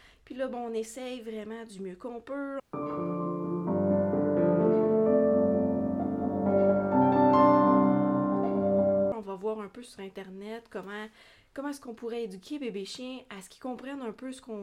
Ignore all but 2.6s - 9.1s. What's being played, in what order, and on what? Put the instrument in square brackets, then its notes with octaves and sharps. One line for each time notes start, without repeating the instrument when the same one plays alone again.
[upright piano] D3 D6
C6
D6
F3
F3 C6
F3
G2
D4
D3
F3
A3
A3
F2 D5
G1
F2
D3
D3 F5
G1
G3
G3
C3 A5
G5
D4 A5
C6
D4 A5
C2
C3
C3
G3 G5
F5
G2 D5
D5
G3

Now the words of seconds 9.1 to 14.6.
On va voir un peu sur Internet comment comment est-ce qu'on pourrait éduquer bébé chien à ce qu'ils comprennent un peu ce qu'on